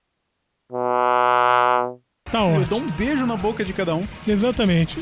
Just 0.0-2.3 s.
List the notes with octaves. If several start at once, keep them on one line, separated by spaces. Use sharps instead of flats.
B2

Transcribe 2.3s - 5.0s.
Tá Eu ótimo. dou um beijo na boca de cada um. Exatamente.